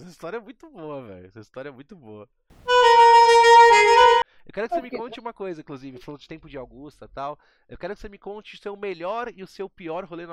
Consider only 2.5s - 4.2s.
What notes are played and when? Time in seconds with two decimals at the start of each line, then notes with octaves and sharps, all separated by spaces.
2.68 B4
2.82 A#4
2.98 A#4
3.13 A#4
3.27 A#4
3.42 A#4
3.56 A#4
3.71 G#4
3.86 A#4
3.96 B4
4.05 A#4